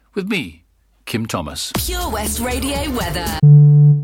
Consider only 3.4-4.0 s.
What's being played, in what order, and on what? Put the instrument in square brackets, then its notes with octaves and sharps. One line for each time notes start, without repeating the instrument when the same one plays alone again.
[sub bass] D3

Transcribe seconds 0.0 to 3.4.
with me, Kim Thomas. Pure West Radio weather.